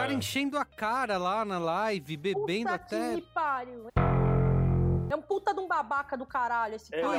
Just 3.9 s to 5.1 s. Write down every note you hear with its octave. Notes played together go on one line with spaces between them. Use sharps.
F1